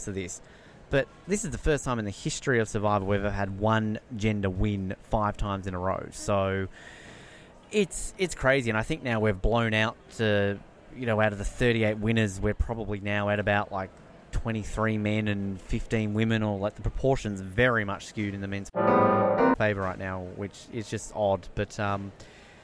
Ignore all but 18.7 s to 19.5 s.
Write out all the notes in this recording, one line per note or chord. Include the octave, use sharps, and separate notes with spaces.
A2 F3 G3
G#2 B3
E3 A#3 C4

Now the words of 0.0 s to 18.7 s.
to this. But this is the first time in the history of Survivor we've ever had one gender win five times in a row. So it's it's crazy, and I think now we've blown out to you know out of the 38 winners, we're probably now at about like 23 men and 15 women, or like the proportions very much skewed in the men's